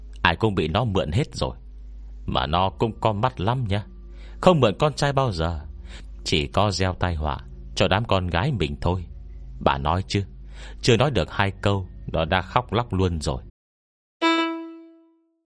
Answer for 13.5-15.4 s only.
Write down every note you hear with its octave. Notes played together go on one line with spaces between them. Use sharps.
E4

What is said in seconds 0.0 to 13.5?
Ai cũng bị nó mượn hết rồi. Mà nó cũng có mắt lắm nha Không mượn con trai bao giờ. Chỉ có gieo tai họa Cho đám con gái mình thôi. Bà nói chứ Chưa nói được hai câu Nó đã khóc lóc luôn rồi.